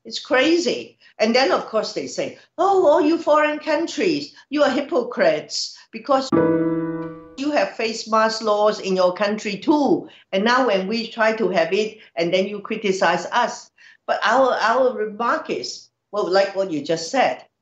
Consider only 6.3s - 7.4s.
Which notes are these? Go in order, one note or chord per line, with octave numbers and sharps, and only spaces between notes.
E3 D#4 B4